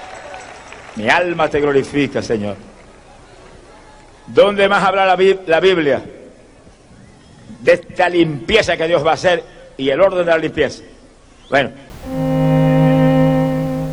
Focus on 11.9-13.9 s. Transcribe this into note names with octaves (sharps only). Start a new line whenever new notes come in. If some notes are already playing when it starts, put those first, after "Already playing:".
D#3 C4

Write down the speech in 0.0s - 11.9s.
Mi alma te glorifica, Señor. ¿Dónde más habla la, la Biblia? De esta limpieza que Dios va a hacer y el orden de la limpieza. Bueno,